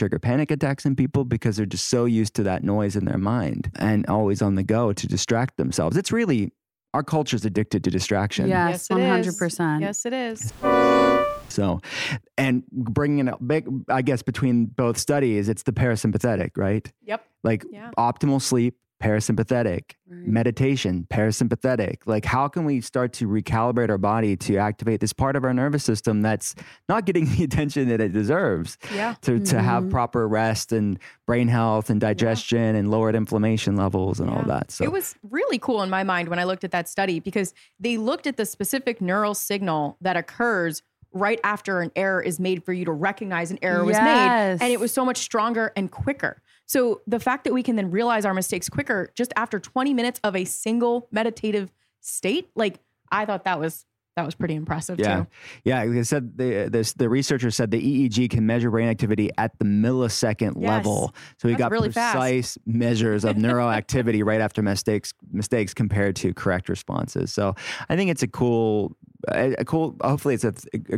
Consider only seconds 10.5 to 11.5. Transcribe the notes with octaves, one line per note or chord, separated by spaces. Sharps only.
C3 A#3 C#4 F#4 B4 D5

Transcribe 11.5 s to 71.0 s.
So, and bringing it big, I guess, between both studies, it's the parasympathetic, right? Yep. Like Yeah. optimal sleep, parasympathetic, meditation, parasympathetic. Like, how can we start to recalibrate our body to activate this part of our nervous system that's not getting the attention that it deserves? Yeah. To, to Mm-hmm. have proper rest and brain health and digestion and lowered inflammation levels and all that. So, It was really cool in my mind when I looked at that study because they looked at the specific neural signal that occurs right after an error is made for you to recognize an error was made. And it was so much stronger and quicker. So the fact that we can then realize our mistakes quicker just after 20 minutes of a single meditative state, like I thought that was that was pretty impressive Yeah, too. yeah. Like I said the this, the researcher said the EEG can measure brain activity at the millisecond Yes. level. So we That's got really fast. precise measures of neural activity right after mistakes mistakes compared to correct responses. So I think it's a cool. A a cool. Hopefully, it's a, a